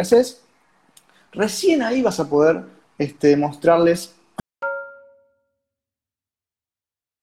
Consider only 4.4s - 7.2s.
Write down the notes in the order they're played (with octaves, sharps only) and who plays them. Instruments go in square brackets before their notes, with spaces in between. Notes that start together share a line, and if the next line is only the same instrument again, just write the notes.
[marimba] C#5 A#5 F6